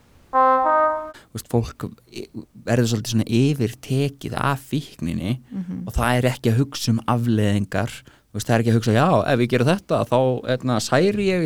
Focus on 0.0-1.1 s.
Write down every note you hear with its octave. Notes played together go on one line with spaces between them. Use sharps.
C4
D#4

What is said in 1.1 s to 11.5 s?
veist, fólk verður svolítið svona yfirtekið af fíkninni Mhm. og það er ekki að hugsa um afleðingar veist, það er ekki að hugsa, já, ef ég gerir þetta þá hérna, særi ég